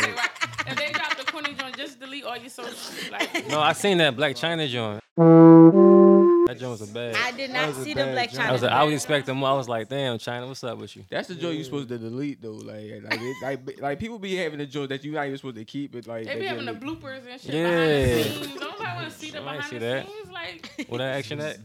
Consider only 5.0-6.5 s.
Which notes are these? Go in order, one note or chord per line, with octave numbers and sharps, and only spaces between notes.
E3 E4
G3 F4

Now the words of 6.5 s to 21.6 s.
That joint was a bad. I did not was a see the bad Black joke. Chyna. I was, I was expecting more. I was like, damn, Chyna, what's up with you? That's the joint you supposed to delete though. Like, like, it, like, like people be having the joint that you not even supposed to keep. But like, they be having the leaked. bloopers and shit Yeah. behind the scenes. Don't nobody want to see the I might behind see the that. scenes. Like, Where that action at?